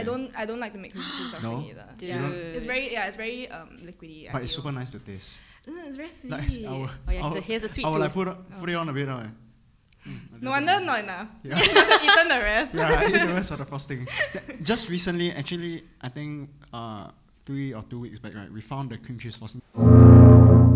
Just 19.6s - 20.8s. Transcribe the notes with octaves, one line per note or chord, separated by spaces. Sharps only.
F2 A#2